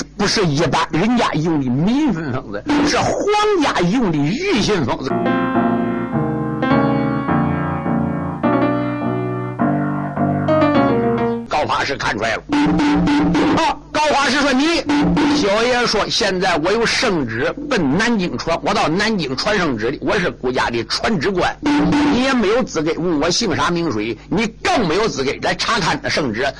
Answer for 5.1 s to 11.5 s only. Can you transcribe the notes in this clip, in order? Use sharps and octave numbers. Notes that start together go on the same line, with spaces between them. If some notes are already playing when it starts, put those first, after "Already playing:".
Already playing: B1 A#2 F3
C4
B1 A#2 F3
D2 C3 D#3
C4
D2 C3 D#3 C#4
F#1 F2 D3
F#1 F2 D3
B1 B2 D4
C#4
D4
B1 B2
G1 G2 D3
G1 G2 D3
D#4
D4
C#2 B2 C#4
A#3
A#3
A#3